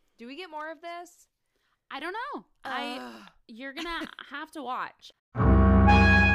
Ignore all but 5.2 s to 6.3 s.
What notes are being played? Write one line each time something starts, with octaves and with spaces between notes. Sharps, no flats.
C2 F#2
G#5